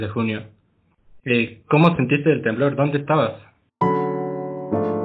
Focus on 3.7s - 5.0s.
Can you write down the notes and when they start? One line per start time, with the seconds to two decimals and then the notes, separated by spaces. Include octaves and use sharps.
3.81 D3 F#3 C#4 B5
4.71 G#2 F3 A3 D4 F4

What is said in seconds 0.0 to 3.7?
de junio. Eh, ¿Cómo sentiste el temblor? ¿Dónde estabas?